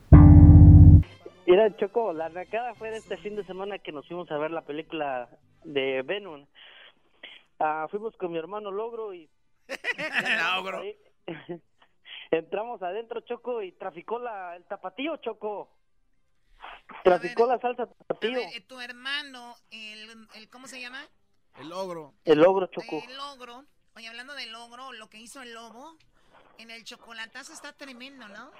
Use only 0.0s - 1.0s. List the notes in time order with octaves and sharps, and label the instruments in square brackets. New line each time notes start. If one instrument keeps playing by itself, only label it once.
[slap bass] G1 E2 C3 D4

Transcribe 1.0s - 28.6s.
Mira, Choco, la nacada fue de este fin de semana que nos fuimos a ver la película de Venom. Ah, fuimos con mi hermano Logro y... Logro. Entramos adentro, Choco, y traficó la, el tapatío, Choco. Traficó ver, la salsa tapatío. ver, eh, tu hermano, el, el- ¿cómo se llama? El ogro. El Logro, Choco. El logro. Oye, hablando del logro, lo que hizo el lobo en el chocolatazo está tremendo, ¿no?